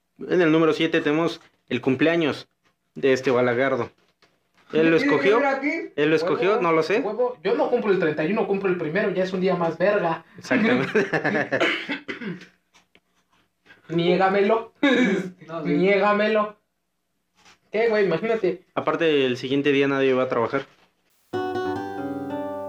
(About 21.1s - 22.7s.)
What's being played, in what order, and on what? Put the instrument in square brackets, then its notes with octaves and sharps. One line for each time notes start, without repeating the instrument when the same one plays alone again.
[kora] G2 [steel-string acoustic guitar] F#4
[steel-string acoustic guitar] F#4
[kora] G2
[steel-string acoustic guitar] G4
[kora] C#3
D4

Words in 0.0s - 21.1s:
En el número 7 tenemos el cumpleaños de este balagardo. Él lo escogió. Él lo escogió, Huevo, no lo sé. huevo. Yo no cumplo el 31, cumplo el primero, ya es un día más verga. Exactamente. Niégamelo. No, sí. Niégamelo. ¿Qué, güey? Imagínate. Aparte, el siguiente día nadie va a trabajar.